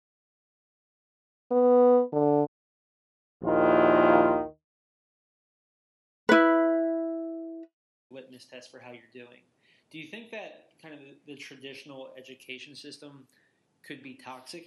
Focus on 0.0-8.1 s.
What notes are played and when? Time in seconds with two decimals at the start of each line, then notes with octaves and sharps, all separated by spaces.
1.51 B3
2.13 D3
3.43 A#1 D#2 D#3 E4 F4
6.29 E4 B4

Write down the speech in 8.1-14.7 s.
litmus test for how you're doing. Do you think that kind of the, the, traditional education system could be toxic